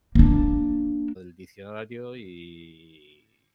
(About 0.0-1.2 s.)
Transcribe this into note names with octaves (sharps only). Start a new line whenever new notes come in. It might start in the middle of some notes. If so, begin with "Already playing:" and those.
A#3 D4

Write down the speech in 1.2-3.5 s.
del diccionario y